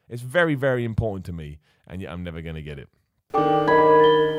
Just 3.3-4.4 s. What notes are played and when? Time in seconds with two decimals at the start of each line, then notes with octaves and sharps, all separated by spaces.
3.34 D#3 D4 A4 G5 D6
3.68 A#4 D#5 B5 G#6
4.00 A6 G7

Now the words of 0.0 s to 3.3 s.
It's very, very important to me, and yet I'm never going to get it.